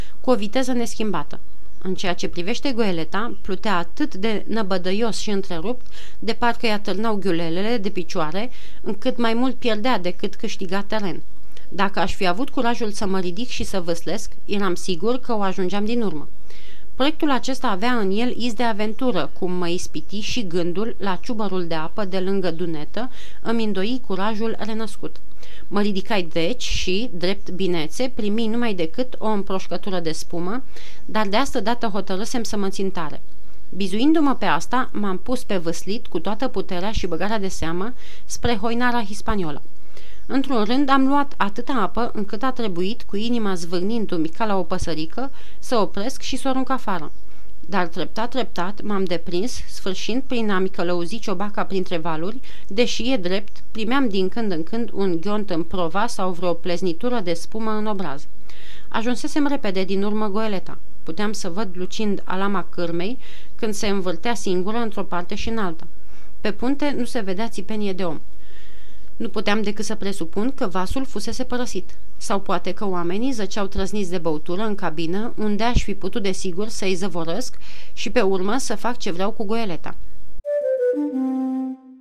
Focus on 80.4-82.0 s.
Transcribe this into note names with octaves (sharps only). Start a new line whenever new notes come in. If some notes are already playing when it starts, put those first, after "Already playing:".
D5
C5
B4
D4
C4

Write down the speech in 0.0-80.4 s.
cu o viteză neschimbată. În ceea ce privește goeleta, plutea atât de năbădăios și întrerupt, de parcă i-a târnau ghiulelele de picioare, încât mai mult pierdea decât câștiga teren. Dacă aș fi avut curajul să mă ridic și să văslesc, eram sigur că o ajungeam din urmă. Proiectul acesta avea în el iz de aventură, cum mă ispiti și gândul la ciubărul de apă de lângă dunetă, îmi îndoi curajul renăscut. Mă ridicai deci și, drept binețe, primi numai decât o împroșcătură de spumă, dar de asta dată hotărâsem să mă țin tare. Bizuindu-mă pe asta, m-am pus pe văslit cu toată puterea și băgarea de seamă spre hoinara hispaniolă. Într-un rând am luat atâta apă încât a trebuit, cu inima zvârnindu-mi ca la o păsărică, să opresc și să o arunc afară. Dar treptat, treptat m-am deprins, sfârșind prin a-mi călăuzi ciobaca printre valuri, deși e drept, primeam din când în când un ghiont în prova sau vreo pleznitură de spumă în obraz. Ajunsesem repede din urmă goeleta. Puteam să văd lucind alama cârmei când se învârtea singură într-o parte și în alta. Pe punte nu se vedea țipenie de om. Nu puteam decât să presupun că vasul fusese părăsit. Sau poate că oamenii zăceau trăzniți de băutură în cabină, unde aș fi putut de sigur să-i zăvorăsc și pe urmă să fac ce vreau cu goeleta.